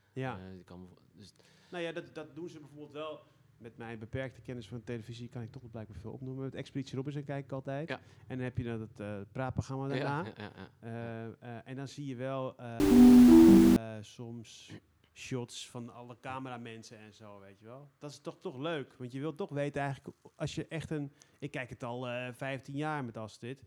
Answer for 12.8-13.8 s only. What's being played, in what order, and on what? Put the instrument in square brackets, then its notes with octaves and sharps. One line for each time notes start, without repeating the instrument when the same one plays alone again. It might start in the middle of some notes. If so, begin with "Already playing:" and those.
Already playing: [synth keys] D4 G4
B3
B3
E4
G3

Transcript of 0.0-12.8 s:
Ja. je kan, dus nou ja, dat, dat doen ze bijvoorbeeld wel met mijn beperkte kennis van televisie kan ik toch blijkbaar veel opnoemen. Met Expeditie Robinson kijk ik altijd. Ja. En dan heb je het uh, praatprogramma daarna. Ja, ja, uh, uh, en dan zie je wel